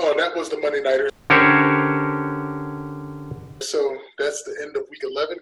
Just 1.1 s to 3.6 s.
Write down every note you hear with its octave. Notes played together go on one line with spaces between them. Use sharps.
D3 C#4 G4 A#4 C5 C#5